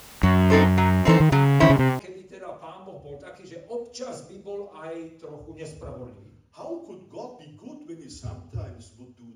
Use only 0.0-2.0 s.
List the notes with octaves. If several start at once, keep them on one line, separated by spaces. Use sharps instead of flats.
F#2 F#3
C4 D#4 A4 C5
F#3
E3 C4 D#4 A4 C5
D#3
C#3 F#3
D#3 C#4 E4 C5
C#3
C3